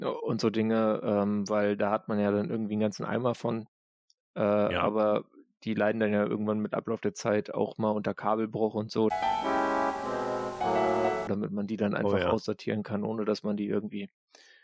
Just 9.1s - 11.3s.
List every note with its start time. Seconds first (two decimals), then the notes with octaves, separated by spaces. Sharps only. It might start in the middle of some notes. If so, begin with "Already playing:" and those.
Already playing: E5 F#5 G#5
9.22 G5 A5
9.42 G#3 C#4 E4 G4
10.01 B2 G#3 C4
10.60 A2 F#3 A#3 F#5 G#5
10.75 E5 F#5
11.04 E5 F#5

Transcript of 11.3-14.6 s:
damit man die dann oh einfach oh, ja. aussortieren kann, ohne dass man die irgendwie